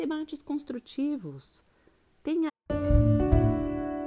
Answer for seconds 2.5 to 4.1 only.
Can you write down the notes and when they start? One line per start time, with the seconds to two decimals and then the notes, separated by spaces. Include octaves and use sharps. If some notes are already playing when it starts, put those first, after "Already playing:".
2.70 F#2 D4
2.90 B2
2.94 A2
3.20 A2 F#4
3.32 A2 E4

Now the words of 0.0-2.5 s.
debates construtivos. Tenha